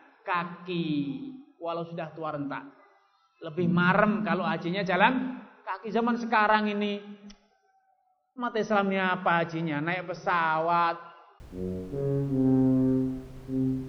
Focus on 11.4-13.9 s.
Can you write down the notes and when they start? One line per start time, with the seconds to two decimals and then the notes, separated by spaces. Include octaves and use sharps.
11.53 F#2
11.92 C#3
12.29 C3
13.48 C3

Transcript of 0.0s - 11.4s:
kaki. Walau sudah tua rentak. Lebih marem kalau hajinya jalan kaki zaman sekarang ini Umat Islamnya apa hajinya? Naik pesawat